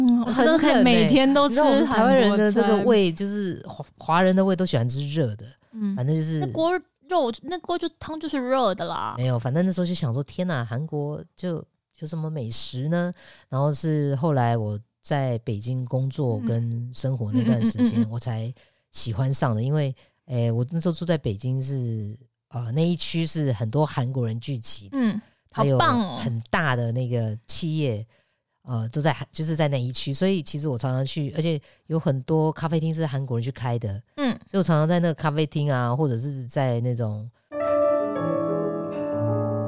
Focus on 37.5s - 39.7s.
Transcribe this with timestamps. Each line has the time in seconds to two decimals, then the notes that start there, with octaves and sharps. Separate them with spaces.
37.51 D4 D5
37.60 E5
37.67 D4 D5
37.84 D4
37.99 G#3
38.15 E3 C#5
38.31 E3
38.48 G#3
38.63 G#3
38.80 G#3
38.96 D4
39.12 A2
39.28 G#4
39.44 G#4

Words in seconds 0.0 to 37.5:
啊！我真的每天都吃。台湾人的这个胃就是华华人的胃都喜欢吃热的，嗯，反正就是那锅肉那锅就汤就是热的啦。没有，反正那时候就想说，天哪，韩国就有什么美食呢？然后是后来我在北京工作跟生活那段时间，我才。喜欢上的，因为，诶、欸，我那时候住在北京是，呃，那一区是很多韩国人聚集的，嗯，好棒哦，很大的那个企业，呃，都在就是在那一区，所以其实我常常去，而且有很多咖啡厅是韩国人去开的，嗯，所以我常常在那个咖啡厅啊，或者是在那种